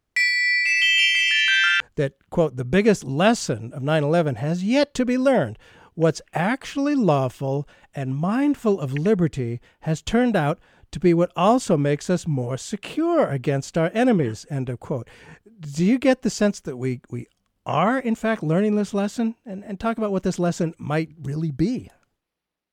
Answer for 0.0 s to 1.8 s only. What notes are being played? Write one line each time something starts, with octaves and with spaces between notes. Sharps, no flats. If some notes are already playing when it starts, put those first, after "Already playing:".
B6 D7
C7 E7
E7 G7
D7 F7
C7 E7
A6
G6
F6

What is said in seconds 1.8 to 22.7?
that, quote, the biggest lesson of 9 11 has yet to be learned. What's actually lawful and mindful of liberty has turned out to be what also makes us more secure against our enemies, end of quote. Do you get the sense that we, we are, in fact, learning this lesson? And, and talk about what this lesson might really be.